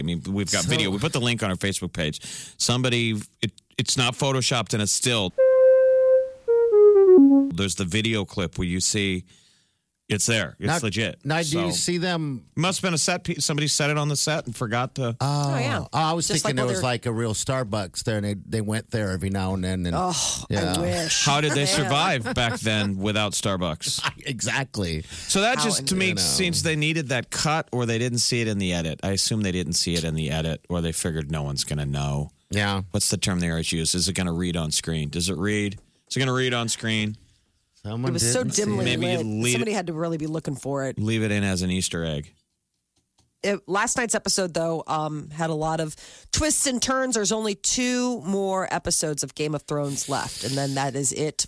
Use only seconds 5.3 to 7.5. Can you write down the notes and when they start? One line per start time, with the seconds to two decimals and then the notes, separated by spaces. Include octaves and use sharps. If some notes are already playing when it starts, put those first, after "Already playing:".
5.38 C5
6.48 A#4
6.72 G#4
6.95 G4
7.07 F#4
7.18 C#4
7.30 C#4